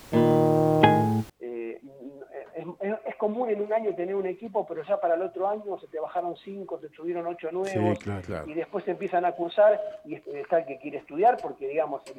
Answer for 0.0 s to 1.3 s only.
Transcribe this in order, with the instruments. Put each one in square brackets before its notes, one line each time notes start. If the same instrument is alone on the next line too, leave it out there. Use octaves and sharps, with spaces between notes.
[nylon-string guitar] A#2 B4 [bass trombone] D#3
[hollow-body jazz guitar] A2 G#4 G#5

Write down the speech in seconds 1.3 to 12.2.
Eh, es, común en un año tener un equipo, pero ya para el otro año se te bajaron cinco, te subieron ocho nuevos, y después se empiezan a cursar y está el que quiere estudiar, porque digamos, el